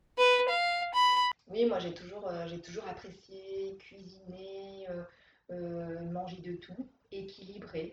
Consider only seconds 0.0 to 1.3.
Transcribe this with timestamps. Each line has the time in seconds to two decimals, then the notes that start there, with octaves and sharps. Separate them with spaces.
0.18 B4
0.49 F5
0.94 B5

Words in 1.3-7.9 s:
Oui, moi j'ai toujours, euh, toujours apprécié cuisiner, euh, euh, manger de tout, équilibré.